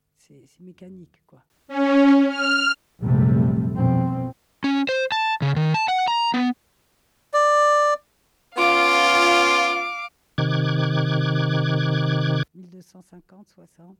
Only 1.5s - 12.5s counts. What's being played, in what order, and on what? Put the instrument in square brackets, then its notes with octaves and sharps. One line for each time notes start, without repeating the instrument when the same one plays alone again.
[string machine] C#4
F6
[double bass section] A#1 F#2 C3 G3 A3
F2 B2 C4
[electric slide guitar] C#4
C5
A5
C#3
D#3
A5
F#5
A#5
B3
[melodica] D5
[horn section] B3 C#4 F4 [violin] F5 D6
[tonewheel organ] C3 D#3 D6 F#6 G#6